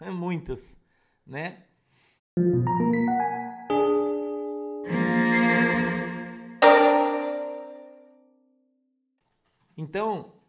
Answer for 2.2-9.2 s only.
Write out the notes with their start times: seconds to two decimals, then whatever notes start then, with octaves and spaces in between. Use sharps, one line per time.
2.37 F3
2.53 B2
2.67 A#5
2.80 A#3
2.93 B6
3.08 F#5
3.20 G#5
3.70 D4 G#4
4.86 F3 A#3
6.62 C4 D4 A#4 D5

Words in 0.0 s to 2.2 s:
Muitas, né?